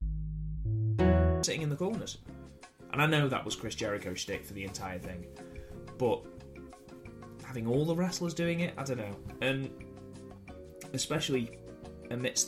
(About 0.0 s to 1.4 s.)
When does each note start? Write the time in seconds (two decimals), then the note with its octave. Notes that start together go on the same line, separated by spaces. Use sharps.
0.01 G#1
0.65 A2
0.99 E2 E3 F#3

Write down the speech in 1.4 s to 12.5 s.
sitting in the corners. And I know that was Chris Jericho's shtick for the entire thing, but having all the wrestlers doing it, I don't know. And especially amidst